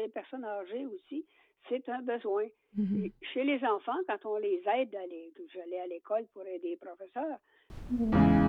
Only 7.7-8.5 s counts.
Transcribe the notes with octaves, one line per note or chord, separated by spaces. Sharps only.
B3
A#3
A3
E2 C#3 E3 G#3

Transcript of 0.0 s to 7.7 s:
les personnes âgées aussi, c'est un besoin. Mm-hmm. Chez les enfants, quand on les aide à aller, j'allais à l'école pour aider les professeurs,